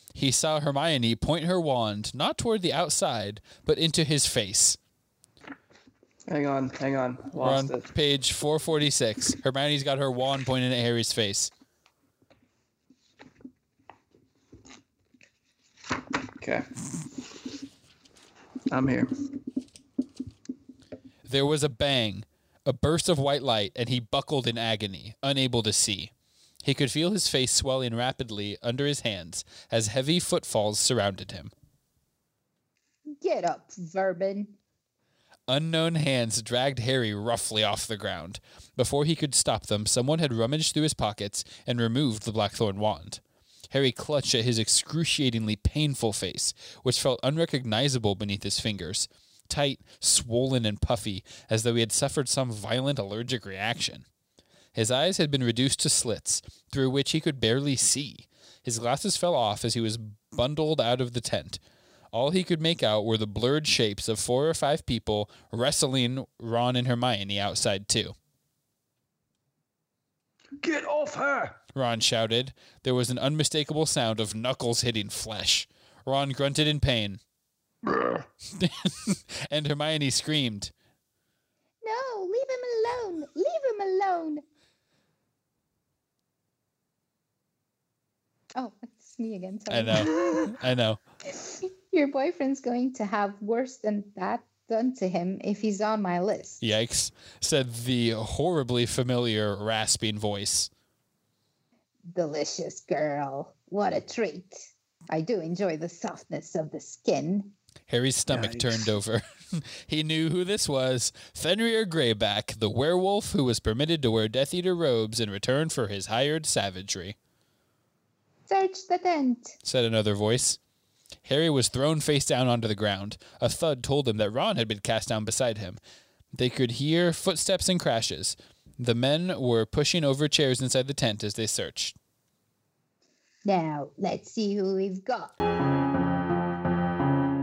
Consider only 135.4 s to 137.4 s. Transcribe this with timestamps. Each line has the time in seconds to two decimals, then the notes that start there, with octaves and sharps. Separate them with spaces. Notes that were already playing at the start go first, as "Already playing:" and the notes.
Already playing: F2 G#4 G#5
135.59 C#3
135.94 F2
136.29 F3
136.65 F2
137.00 C#3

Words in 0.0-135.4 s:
He saw Hermione point her wand not toward the outside, but into his face. Hang on, hang on. We're on it. page 446. Hermione's got her wand pointing at Harry's face. Okay. I'm here. There was a bang, a burst of white light, and he buckled in agony, unable to see. He could feel his face swelling rapidly under his hands as heavy footfalls surrounded him. Get up, vermin. Unknown hands dragged Harry roughly off the ground. Before he could stop them, someone had rummaged through his pockets and removed the Blackthorn wand. Harry clutched at his excruciatingly painful face, which felt unrecognizable beneath his fingers, tight, swollen, and puffy, as though he had suffered some violent allergic reaction. His eyes had been reduced to slits, through which he could barely see. His glasses fell off as he was bundled out of the tent. All he could make out were the blurred shapes of four or five people wrestling Ron and Hermione outside, too. Get off her! Ron shouted. There was an unmistakable sound of knuckles hitting flesh. Ron grunted in pain. and Hermione screamed. No, leave him alone. Leave him alone. Oh, it's me again. Sorry. I know. I know. Your boyfriend's going to have worse than that done to him if he's on my list. Yikes, said the horribly familiar rasping voice. Delicious girl. What a treat. I do enjoy the softness of the skin. Harry's stomach Yikes. turned over. he knew who this was Fenrir Greyback, the werewolf who was permitted to wear Death Eater robes in return for his hired savagery, Search the tent. said another voice. Harry was thrown face down onto the ground. A thud told him that Ron had been cast down beside him. They could hear footsteps and crashes. The men were pushing over chairs inside the tent as they searched, Now, let's see who we've got.